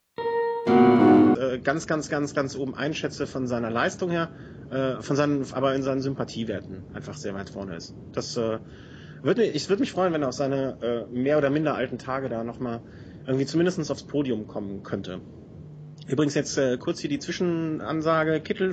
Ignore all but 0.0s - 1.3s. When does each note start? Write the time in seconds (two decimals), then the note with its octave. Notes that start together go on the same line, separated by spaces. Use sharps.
0.18 A#4
0.67 A#2 D3 B3 F#4 F5
0.99 G#2 F#4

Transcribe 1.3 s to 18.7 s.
äh, ganz, ganz, ganz, ganz oben einschätze von seiner Leistung her, äh, von seinen, aber in seinen Sympathiewerten einfach sehr weit vorne ist. Das äh, würde ich würde mich freuen, wenn er auf seine äh, mehr oder minder alten Tage da nochmal irgendwie zumindest aufs Podium kommen könnte. Übrigens jetzt äh, kurz hier die Zwischenansage. Kittel